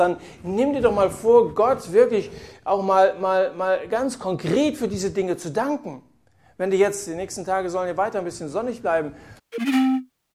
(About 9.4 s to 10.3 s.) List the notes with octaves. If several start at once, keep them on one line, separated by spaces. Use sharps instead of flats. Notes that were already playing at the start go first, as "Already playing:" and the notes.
A#4
A#3
C#4
C4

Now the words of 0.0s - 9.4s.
dann nimm dir doch mal vor, Gott wirklich auch mal, mal, mal ganz konkret für diese Dinge zu danken. Wenn du jetzt, die nächsten Tage sollen ja weiter ein bisschen sonnig bleiben,